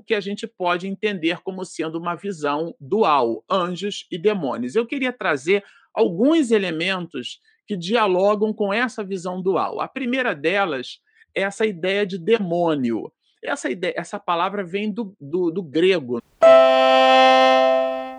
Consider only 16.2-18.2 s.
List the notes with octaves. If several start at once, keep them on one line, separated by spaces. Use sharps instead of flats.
C4 E5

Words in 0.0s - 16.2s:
que a gente pode entender como sendo uma visão dual, anjos e demônios. Eu queria trazer alguns elementos que dialogam com essa visão dual. A primeira delas é essa ideia de demônio. Essa, ideia, essa palavra vem do, do, do grego,